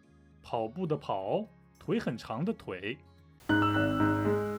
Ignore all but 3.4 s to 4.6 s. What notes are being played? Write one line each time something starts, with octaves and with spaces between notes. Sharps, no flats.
G#2 F#6
E6
G#1 F#6
G#2
G#3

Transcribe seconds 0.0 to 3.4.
跑步的跑，腿很长的腿。